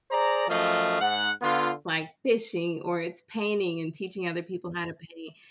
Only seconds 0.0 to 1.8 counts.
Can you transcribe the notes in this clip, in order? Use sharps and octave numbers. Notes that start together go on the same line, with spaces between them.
G#4 C5 D5 A#5
F#2 F3 A3 D#5 F5
G#2 F#5
D3 B3 F4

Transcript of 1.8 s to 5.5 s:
like fishing or it's painting and teaching other people how to mm-hmm. paint.